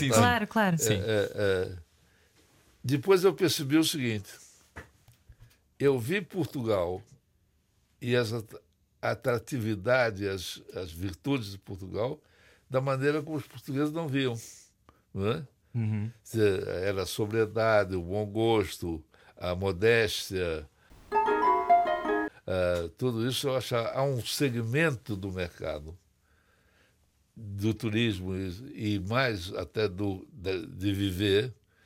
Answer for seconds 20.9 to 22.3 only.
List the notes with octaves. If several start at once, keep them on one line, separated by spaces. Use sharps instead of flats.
G#4 A5
D#4 F#4 G#4 A#4
F#4 F5 B5
F5
F4 D#5
D#4 G#4